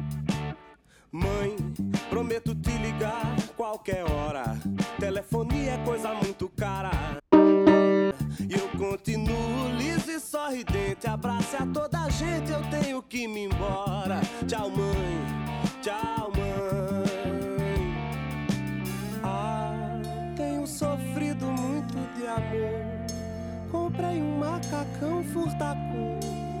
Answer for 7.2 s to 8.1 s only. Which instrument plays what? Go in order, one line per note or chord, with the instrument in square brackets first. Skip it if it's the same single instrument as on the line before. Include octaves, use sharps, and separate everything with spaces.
[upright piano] G3 [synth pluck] D#4
[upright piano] G3 [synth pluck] D#4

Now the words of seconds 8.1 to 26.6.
E eu continuo liso e sorridente. Abrace a toda a gente, eu tenho que me embora. Tchau, mãe. Furtacor